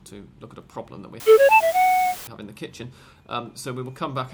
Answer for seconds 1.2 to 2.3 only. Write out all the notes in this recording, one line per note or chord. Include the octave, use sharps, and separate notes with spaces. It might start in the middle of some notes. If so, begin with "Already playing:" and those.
A4
C#5
A5
E5
F#5